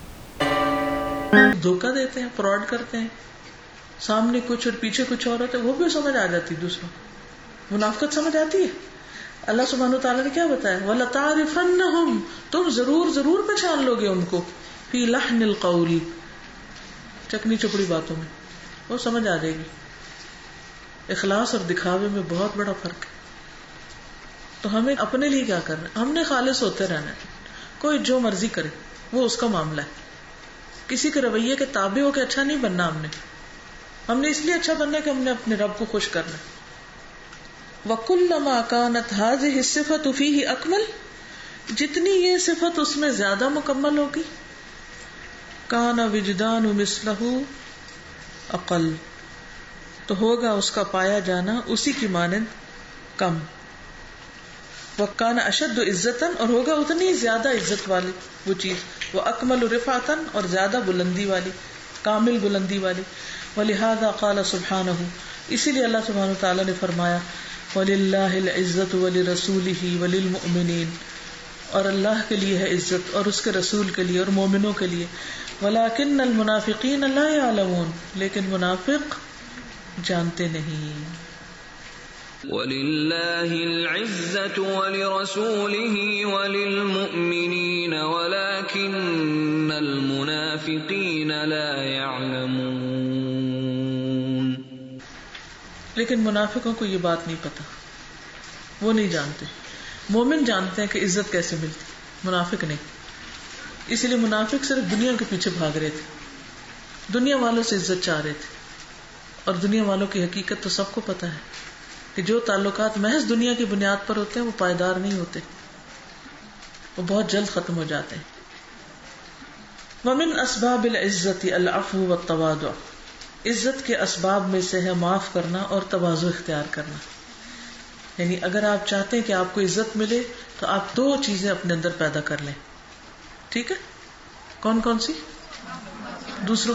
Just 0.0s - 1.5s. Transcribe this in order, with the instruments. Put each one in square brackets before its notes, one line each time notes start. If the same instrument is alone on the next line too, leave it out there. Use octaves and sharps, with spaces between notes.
[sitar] A2 C#3 D5
[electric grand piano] G#3 C4 [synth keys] G6 G#6 A#6